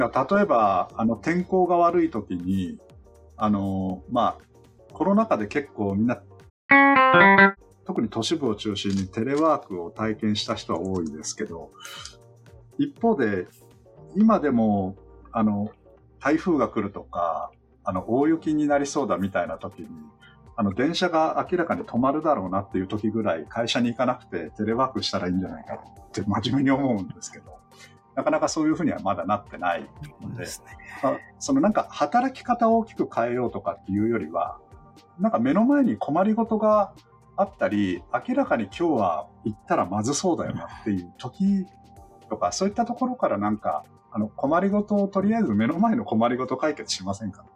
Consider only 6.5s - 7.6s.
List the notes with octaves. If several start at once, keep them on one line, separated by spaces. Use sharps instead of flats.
C#4
C4
F3
G3
G3